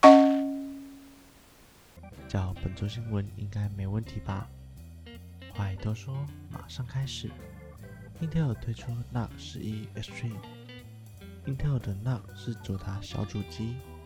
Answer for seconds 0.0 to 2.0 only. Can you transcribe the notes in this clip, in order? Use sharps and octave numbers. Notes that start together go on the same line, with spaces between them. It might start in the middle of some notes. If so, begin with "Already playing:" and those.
C#4 D#5 F#5 C#6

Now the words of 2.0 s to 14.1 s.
叫本周新闻应该没问题吧？话都说，马上开始。Intel 推出 NUC 十一 Extreme。Intel 的 NUC 是主打小主机，